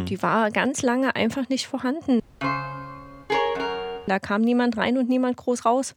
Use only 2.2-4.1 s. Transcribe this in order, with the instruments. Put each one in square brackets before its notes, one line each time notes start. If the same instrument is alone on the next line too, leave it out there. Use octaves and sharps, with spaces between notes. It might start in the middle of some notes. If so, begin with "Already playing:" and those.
[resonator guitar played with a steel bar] C#3 C5
G#4 A#4 C#5
F#2 A#4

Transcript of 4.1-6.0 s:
Da kam niemand rein und niemand groß raus.